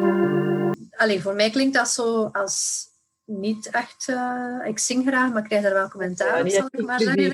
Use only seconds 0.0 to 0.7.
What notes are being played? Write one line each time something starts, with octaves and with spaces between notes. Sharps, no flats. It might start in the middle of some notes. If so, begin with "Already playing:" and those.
Already playing: G3 F4
D3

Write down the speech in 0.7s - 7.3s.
allez, voor mij klinkt dat zo als niet echt... Uh, ik zing graag, maar ik krijg daar wel commentaar op, ja, maar zeggen.